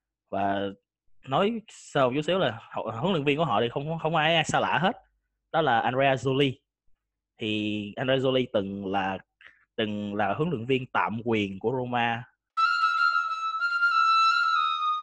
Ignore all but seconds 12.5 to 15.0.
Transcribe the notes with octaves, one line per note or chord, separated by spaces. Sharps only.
E6
F6
E6
F6
E6
E6
F6
F6
F6
E6
F6
E6
D#6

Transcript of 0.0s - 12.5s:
Và nói sâu chút xíu là huấn luyện viên của họ thì không không ai xa lạ hết đó là Andrea Zoli thì Andrea Zoli từng là từng là huấn luyện viên tạm quyền của Roma